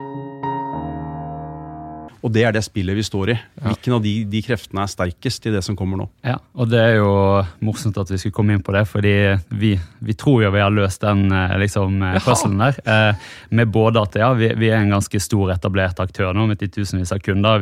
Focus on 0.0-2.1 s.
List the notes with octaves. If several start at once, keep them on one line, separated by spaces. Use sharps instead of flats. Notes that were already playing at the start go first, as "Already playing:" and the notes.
Already playing: C#3 A#5
C#3
C#3 A#5
D#2